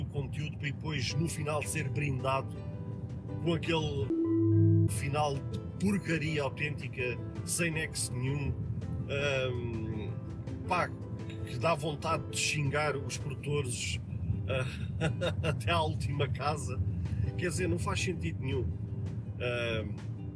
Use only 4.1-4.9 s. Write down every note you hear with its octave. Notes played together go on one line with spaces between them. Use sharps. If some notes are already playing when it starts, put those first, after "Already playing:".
Already playing: E4
G#2
E3